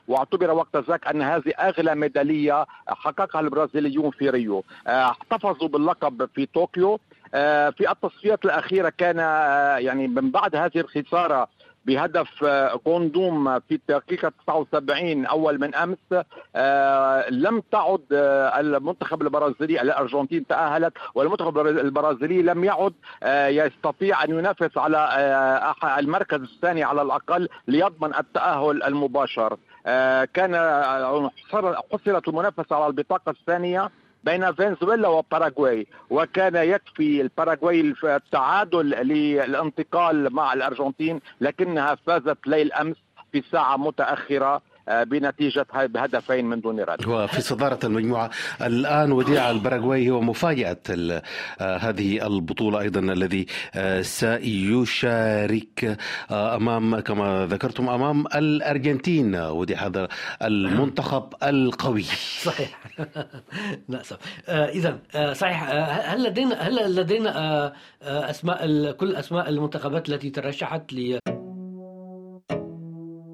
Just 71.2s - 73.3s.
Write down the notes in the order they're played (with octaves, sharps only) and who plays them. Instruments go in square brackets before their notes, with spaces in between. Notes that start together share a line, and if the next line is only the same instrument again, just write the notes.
[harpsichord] B2 A3 D4 [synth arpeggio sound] F#3
[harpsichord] C#3 G#3 D4 [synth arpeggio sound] E3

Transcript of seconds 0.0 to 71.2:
واعتبر وقت ذاك أن هذه أغلى ميدالية حققها البرازيليون في ريو. آه، احتفظوا باللقب في طوكيو. في التصفيات الأخيرة كان آه، يعني من بعد هذه الخسارة بهدف آه، كوندوم في الدقيقة 79 أول من أمس آه، لم تعد آه، المنتخب البرازيلي الأرجنتين تأهلت والمنتخب البرازيلي لم يعد آه، يستطيع أن ينافس على آه، المركز الثاني على الأقل ليضمن التأهل المباشر. آه، كان آه، حصلت المنافسة على البطاقة الثانية بين فنزويلا وباراغواي وكان يكفي الباراغواي التعادل للانتقال مع الأرجنتين لكنها فازت ليل أمس في ساعه متأخرة. بنتيجة ه- بهدفين من دون رد وفي صدارة المجموعة الآن وديع الباراغواي هو مفاجأة ال- آه، هذه البطولة أيضا الذي آه، سيشارك آه، أمام كما ذكرتم أمام الأرجنتين. وديع هذا المنتخب القوي. صحيح. نأسف آه إذا آه صحيح. آه هل لدينا هل لدينا آه آه أسماء ال- كل أسماء المنتخبات التي ترشحت